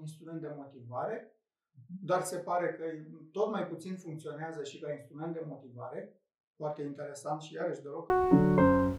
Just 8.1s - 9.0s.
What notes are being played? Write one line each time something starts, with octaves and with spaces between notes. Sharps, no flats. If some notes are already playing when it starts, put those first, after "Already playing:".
Already playing: F#4
D3 F#3
F#2 C5